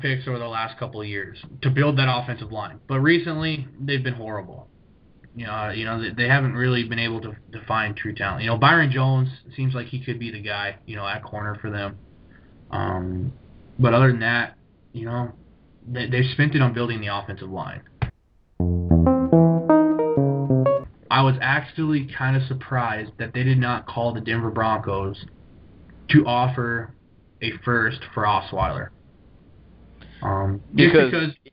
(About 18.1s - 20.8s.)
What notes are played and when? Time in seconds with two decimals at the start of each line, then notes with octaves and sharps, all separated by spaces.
18.60 F2
18.91 E2
19.07 C4
19.33 E3
19.70 D#4
19.99 A#4
20.17 C#3
20.50 C3
20.66 C#5